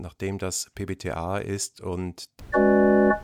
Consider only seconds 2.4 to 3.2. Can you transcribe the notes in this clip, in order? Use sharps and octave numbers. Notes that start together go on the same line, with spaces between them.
G#3 C#4 F#4 B4 D5